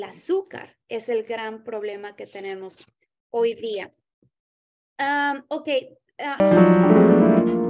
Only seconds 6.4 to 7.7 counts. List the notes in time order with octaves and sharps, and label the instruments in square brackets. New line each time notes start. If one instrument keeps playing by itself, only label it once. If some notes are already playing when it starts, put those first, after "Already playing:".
Already playing: [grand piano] G3 [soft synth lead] D#4
[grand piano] F3
F#3
[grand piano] G3 [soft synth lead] D4
[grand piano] A3
[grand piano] G#3 [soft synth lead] C4
[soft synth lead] B3 [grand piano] D4
[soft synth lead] A#3 [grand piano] E4
[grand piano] F4